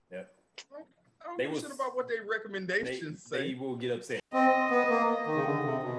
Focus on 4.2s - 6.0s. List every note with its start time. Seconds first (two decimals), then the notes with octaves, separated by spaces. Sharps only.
4.33 C4 D#5
4.70 B3
4.89 A#3
5.08 D#5
5.27 D#3
5.35 C#3
5.45 D3
5.64 C3
5.83 B2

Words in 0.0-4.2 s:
Yep. I don't They give a was- about what their They, recommendations they say. They will get upset.